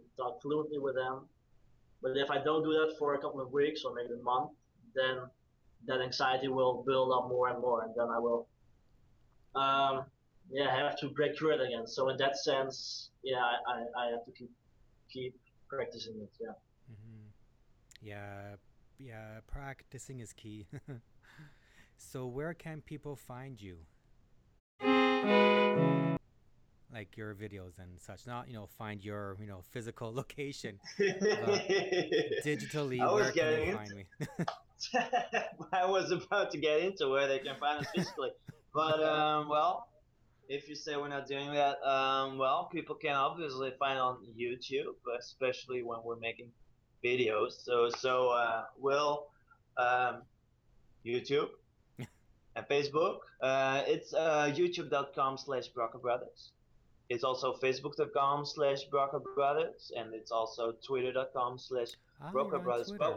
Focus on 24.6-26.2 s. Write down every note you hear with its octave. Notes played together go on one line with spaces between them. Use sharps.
C4 G#4
G#3 F#4 B4
C#3 E3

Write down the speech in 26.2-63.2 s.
Like your videos and such. Not, you know, find your, you know, physical location. Digitally, I was where can you getting find me? I was about to get into where they can find us physically, but um, well, if you say we're not doing that, um, well, people can obviously find on YouTube, especially when we're making videos. So so uh, we'll um, YouTube and Facebook. Uh, it's uh, YouTube.com/slash Broca Brothers. It's also Facebook.com slash Broca Brothers, and it's also Twitter.com/slash Ah, you're Broca Brothers, but